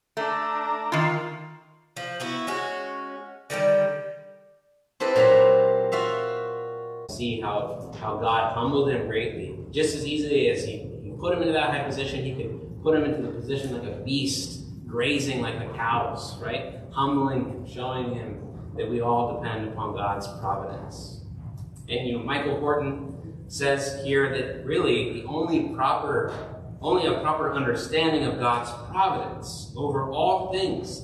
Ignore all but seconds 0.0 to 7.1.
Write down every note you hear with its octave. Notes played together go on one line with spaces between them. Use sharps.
A3 D4 A#5
D#3 F4
F3
B3 E4 F#4
G#3 C#4 F#4
D3 D#3 F3 G3
C4 E4 G4 A4 B4 D#5
A#2 F#3 G4 E5 A#5
F4 F#4 E5 F5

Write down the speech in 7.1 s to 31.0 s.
see how, how God humbled him greatly. Just as easily as he, he put him into that high position, he could put him into the position like a beast, grazing like the cows, right? Humbling him, showing him that we all depend upon God's providence. And you know, Michael Horton says here that really the only proper, only a proper understanding of God's providence over all things